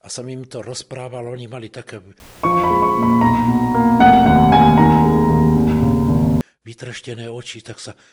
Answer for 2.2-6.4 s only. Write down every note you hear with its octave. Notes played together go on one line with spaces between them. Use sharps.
F3 C#6
B5
G#3
C#6
A#2
B5
B1 A#5
B2
A#3
F1 F#5
D#2 F#5
D#2 G#5
D#3 A#5
G#3
D#2
G#1
C#3
G#1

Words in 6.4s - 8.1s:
vytreštené oči, tak sa